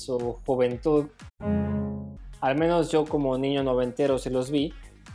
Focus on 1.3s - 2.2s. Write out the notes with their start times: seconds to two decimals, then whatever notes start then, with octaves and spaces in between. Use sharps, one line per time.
1.42 F2 C#3 G#3